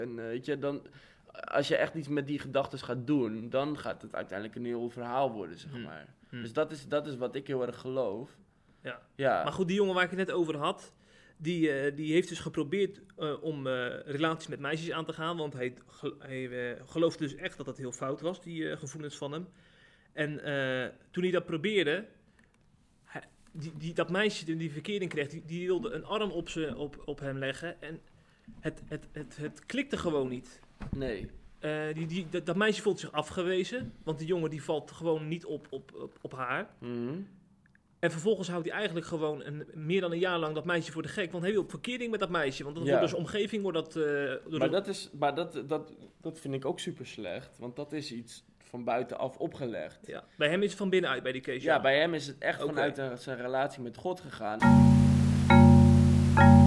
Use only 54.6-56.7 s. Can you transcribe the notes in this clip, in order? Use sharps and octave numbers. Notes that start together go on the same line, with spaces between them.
F2 C#3 G3 A#3
F2 C#3 G3 A#3
F2 C#3 G3 A#3